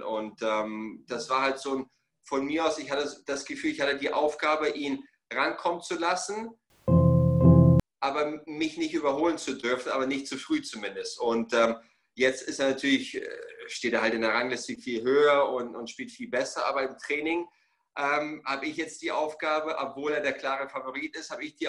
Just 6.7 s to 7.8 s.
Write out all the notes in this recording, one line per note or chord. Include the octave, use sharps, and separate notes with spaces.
F2 C3 E3 C5
F2 C3 E3 C5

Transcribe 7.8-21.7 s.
aber mich nicht überholen zu dürfen, aber nicht zu früh zumindest. Und ähm, jetzt ist er natürlich, äh, steht er halt in der Rangliste viel höher und, und spielt viel besser, aber im Training ähm, habe ich jetzt die Aufgabe, obwohl er der klare Favorit ist, habe ich die